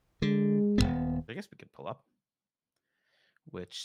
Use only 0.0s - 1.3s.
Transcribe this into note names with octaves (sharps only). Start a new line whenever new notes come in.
D3 G#3
D#1 F#2 B3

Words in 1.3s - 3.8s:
I guess we could pull up, which